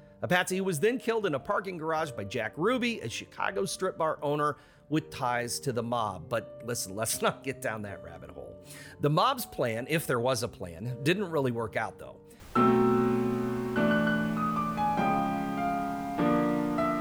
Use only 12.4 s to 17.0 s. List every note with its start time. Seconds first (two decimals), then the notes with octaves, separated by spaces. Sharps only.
12.55 B2 F#3 A3 C4 E6
13.76 E3 A3 D4 F#6
13.91 F#6
14.07 F#6
14.37 D#6
14.56 D6
14.77 G#5
14.97 C#3 F3 G#3 G5
15.57 F5
16.18 D3 F3 A#3 D4
16.78 E5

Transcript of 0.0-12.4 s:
A patsy who was then killed in a parking garage by Jack Ruby, a Chicago strip bar owner with ties to the mob. But listen, let's not get down that rabbit hole. The mob's plan, if there was a plan, didn't really work out though